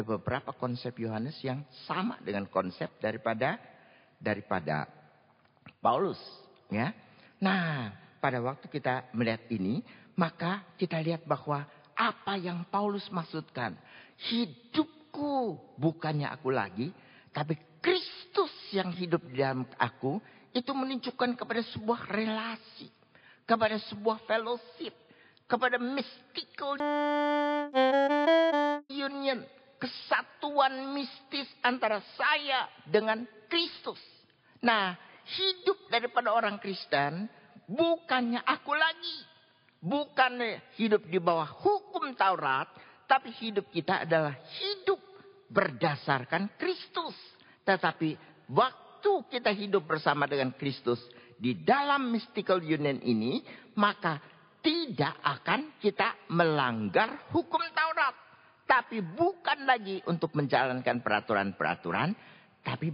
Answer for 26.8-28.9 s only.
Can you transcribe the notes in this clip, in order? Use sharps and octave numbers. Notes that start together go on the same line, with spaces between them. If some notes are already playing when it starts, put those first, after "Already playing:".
Already playing: D4
C4
C#4
D4
E4
D4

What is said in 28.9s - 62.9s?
union, kesatuan mistis antara saya dengan Kristus. Nah, hidup daripada orang Kristen bukannya aku lagi. Bukannya hidup di bawah hukum Taurat, tapi hidup kita adalah hidup berdasarkan Kristus. Tetapi waktu kita hidup bersama dengan Kristus di dalam mystical union ini, maka tidak akan kita melanggar hukum Taurat. Tapi bukan lagi untuk menjalankan peraturan-peraturan. Tapi